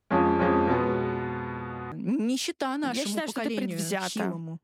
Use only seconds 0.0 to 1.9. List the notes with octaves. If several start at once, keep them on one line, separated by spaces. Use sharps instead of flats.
F2 F3 G#3 C#4
F2 F3 G#3 C#4
B2 G#3 B3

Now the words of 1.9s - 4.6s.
Нищета нашему считаю, что это поколению предвзято.